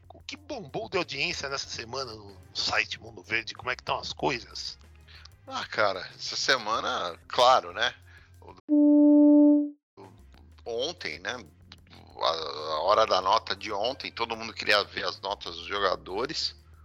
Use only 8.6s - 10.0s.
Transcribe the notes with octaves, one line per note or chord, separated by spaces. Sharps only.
D4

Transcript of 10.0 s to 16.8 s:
Ontem, né? A hora da nota de ontem, todo mundo queria ver as notas dos jogadores.